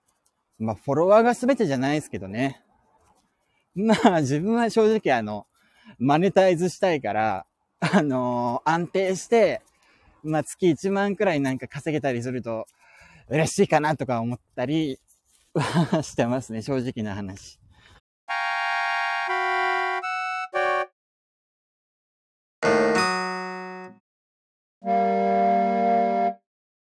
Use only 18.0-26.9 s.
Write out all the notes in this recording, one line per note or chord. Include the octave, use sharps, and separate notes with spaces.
F5 G5 G#5 A#5 C#6
F#4 F5 G5 B5
F#5 E6
F#4 C#5 D5 G5
D#2 A2
F#3 D#6
G3 A#3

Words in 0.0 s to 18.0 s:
まあ、フォロワーが全てじゃないですけどね。まあ自分は正直あの、マネタイズしたいから、あのー、安定して、まあ月1万くらいなんか稼げたりすると 嬉しいかなとか思ったりしてますね、正直な話。